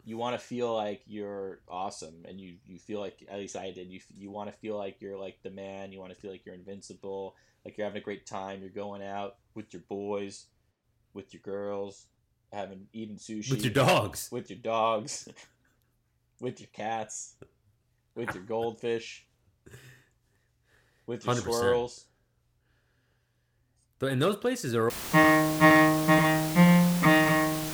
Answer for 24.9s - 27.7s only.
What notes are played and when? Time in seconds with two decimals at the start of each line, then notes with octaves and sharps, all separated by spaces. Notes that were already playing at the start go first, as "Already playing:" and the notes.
25.14 D#3
25.61 D#3
26.08 D#3
26.56 F3
27.03 D#3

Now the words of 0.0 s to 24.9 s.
you want to feel like you're awesome, and you, you feel like at least I did. You you want to feel like you're like the man. You want to feel like you're invincible, like you're having a great time. You're going out with your boys, with your girls, having eating sushi With your dogs. with your dogs, with your cats, with your goldfish, with your 100%. squirrels. But in those places are